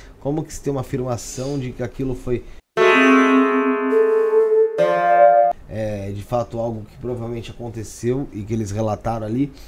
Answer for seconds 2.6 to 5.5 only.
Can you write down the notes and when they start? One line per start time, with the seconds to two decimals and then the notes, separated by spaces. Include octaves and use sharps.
2.77 G#3 A3 F#4
2.94 C4
3.91 A4
4.78 F3 D5